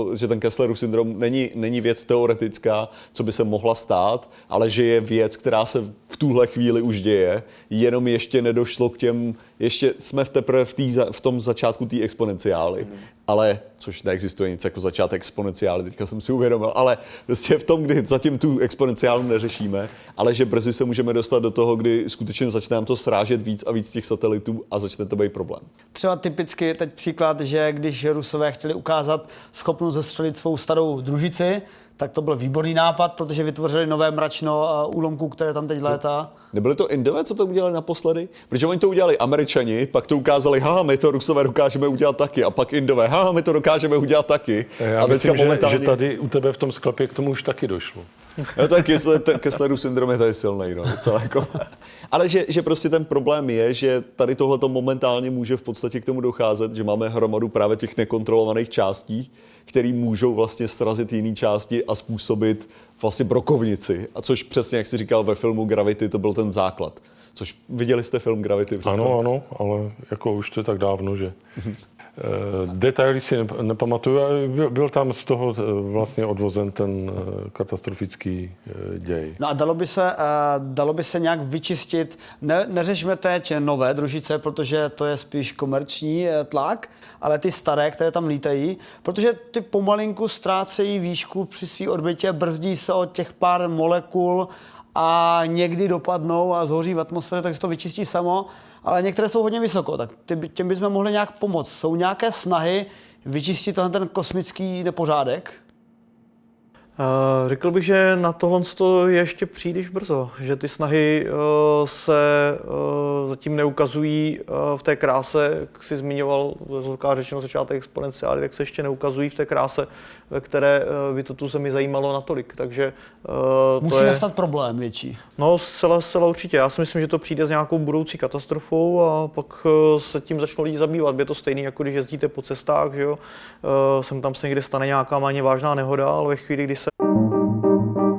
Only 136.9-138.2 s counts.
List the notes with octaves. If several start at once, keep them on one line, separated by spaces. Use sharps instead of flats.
G3 D#4 G4
A2
G3 D#4 G4
A2
G3 D#4 G4
A2
G3 D#4 G4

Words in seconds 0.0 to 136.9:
že ten Kesslerův syndrom není, není věc teoretická, co by se mohla stát, ale že je věc, která se v tuhle chvíli už děje, jenom ještě nedošlo k těm, ještě jsme v teprve v, tý, v tom začátku té exponenciály, ale, což neexistuje nic jako začátek exponenciály, teďka jsem si uvědomil, ale prostě v tom, kdy zatím tu exponenciálu neřešíme, ale že brzy se můžeme dostat do toho, kdy skutečně začne nám to srážet víc a víc těch satelitů a začne to být problém. Třeba typicky teď příklad, že když Rusové chtěli ukázat schopnost zestřelit svou starou družici, tak to byl výborný nápad, protože vytvořili nové mračno a úlomků, které tam teď létá. Nebyly to Indové, co to udělali naposledy? Protože oni to udělali Američani, pak to ukázali, ha, my to Rusové dokážeme udělat taky, a pak Indové, ha, my to dokážeme udělat taky. Já a myslím, že, že tady u tebe v tom sklepě k tomu už taky došlo. Jo, tak Kesslerův syndrom je tady silný, no, docela jako. Ale že, že prostě ten problém je, že tady tohle momentálně může v podstatě k tomu docházet, že máme hromadu právě těch nekontrolovaných částí, které můžou vlastně srazit jiné části a způsobit vlastně brokovnici. A což přesně, jak jsi říkal ve filmu Gravity, to byl ten základ. Což viděli jste film Gravity? Ano, ano, ale jako už to je tak dávno, že eh, detaily si nep- nepamatuju. ale Byl, tam z toho eh, vlastně odvozen ten eh, katastrofický eh, děj. No a dalo by se, dalo by se nějak vyčistit, ne, neřešme teď nové družice, protože to je spíš komerční eh, tlak, ale ty staré, které tam lítají, protože ty pomalinku ztrácejí výšku při své orbitě, brzdí se od těch pár molekul a někdy dopadnou a zhoří v atmosféře, tak se to vyčistí samo, ale některé jsou hodně vysoko, tak těm bychom mohli nějak pomoct. Jsou nějaké snahy vyčistit ten kosmický nepořádek? Uh, řekl bych, že na tohle to je ještě příliš brzo, že ty snahy uh, se uh, zatím neukazují v té kráse, jak jsi zmiňoval, zvuká řečeno začátek exponenciály, tak se ještě neukazují v té kráse, ve které by to tu zemi zajímalo natolik. Takže uh, Musí to je... nastat problém větší. No, zcela, zcela určitě. Já si myslím, že to přijde s nějakou budoucí katastrofou a pak eh, se tím začnou lidi zabývat. Je to stejné, jako když jezdíte po cestách, že jo. Eh, Sem tam se někde stane nějaká méně vážná nehoda, ale ve chvíli, kdy se